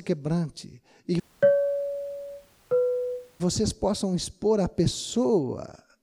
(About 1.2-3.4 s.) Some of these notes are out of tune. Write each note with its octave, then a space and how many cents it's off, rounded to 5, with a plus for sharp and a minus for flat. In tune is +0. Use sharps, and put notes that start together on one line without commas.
C#5 +35
B4 +10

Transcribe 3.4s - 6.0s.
vocês possam expor a pessoa